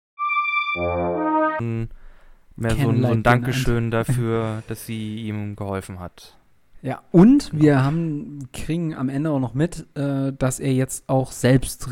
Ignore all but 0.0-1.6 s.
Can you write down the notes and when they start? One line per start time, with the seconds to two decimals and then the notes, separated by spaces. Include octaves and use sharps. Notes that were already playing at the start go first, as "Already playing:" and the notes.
0.17 D6
0.75 F2
1.13 D#4